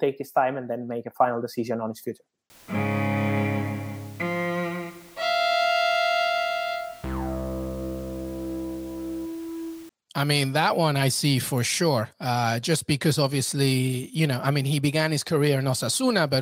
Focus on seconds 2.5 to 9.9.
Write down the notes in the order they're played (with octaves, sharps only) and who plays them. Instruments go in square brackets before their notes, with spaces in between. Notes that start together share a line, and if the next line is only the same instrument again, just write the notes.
[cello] G#2 C#3
F3
[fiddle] E5 F5
[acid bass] C2 [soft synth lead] E4